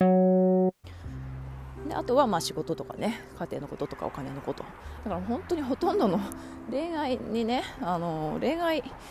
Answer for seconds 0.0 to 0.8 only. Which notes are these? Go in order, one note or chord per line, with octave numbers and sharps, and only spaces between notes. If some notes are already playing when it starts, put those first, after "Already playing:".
F#3